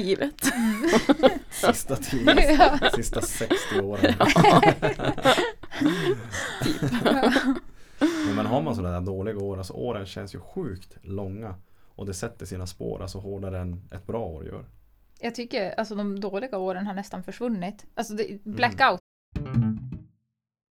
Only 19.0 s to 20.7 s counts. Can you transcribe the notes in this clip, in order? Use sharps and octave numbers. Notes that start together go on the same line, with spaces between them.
D3
C3
A#2
A2
C3
D#3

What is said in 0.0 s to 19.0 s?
livet. Sista tiden, Ja. sista 60 åren Men men har man sådana där dåliga år, alltså åren känns ju sjukt långa Och det sätter sina spår, alltså hårdare än ett bra år gör Jag tycker alltså de dåliga åren har nästan försvunnit. Alltså det, blackout.